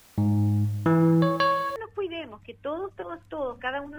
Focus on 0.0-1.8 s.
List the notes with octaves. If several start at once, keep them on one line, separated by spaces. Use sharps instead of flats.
G#2
E3
C#5
C#5